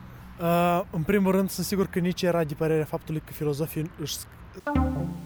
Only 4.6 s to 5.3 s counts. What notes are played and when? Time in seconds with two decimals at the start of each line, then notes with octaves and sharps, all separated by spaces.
4.67 D4
4.75 D#2 C4
4.96 D3 F3